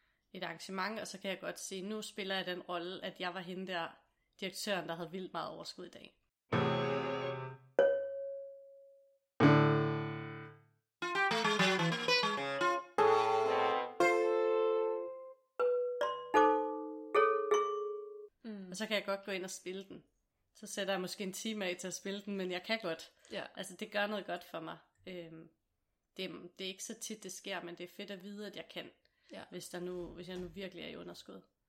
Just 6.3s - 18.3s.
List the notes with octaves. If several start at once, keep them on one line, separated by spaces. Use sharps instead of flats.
E2 A2 C3 C4 F#4 G#4 A4 C#5
C#5
A2 D3
F4
G4
A3
G#3
F#3
E3
A#3
B4
G#3
C#3
F4
A2 G#4 A4 A5
B2 B3 C4
F4 A4 C5
B4
D5 C6
D#4 A4 C5 D6
G#4 A4 C#5
G#4 C#6